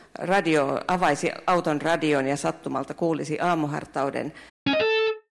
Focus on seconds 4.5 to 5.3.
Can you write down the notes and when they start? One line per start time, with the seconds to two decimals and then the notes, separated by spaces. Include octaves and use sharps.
4.67 C#4
4.73 D#5
4.80 A4